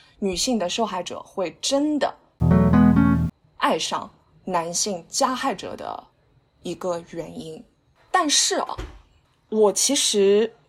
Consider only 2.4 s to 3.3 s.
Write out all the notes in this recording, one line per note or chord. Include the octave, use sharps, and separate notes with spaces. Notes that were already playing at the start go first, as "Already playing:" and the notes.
Already playing: E2 B2
F#3 A3
G#3 B3
A3 C#4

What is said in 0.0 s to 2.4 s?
女性的受害者会真的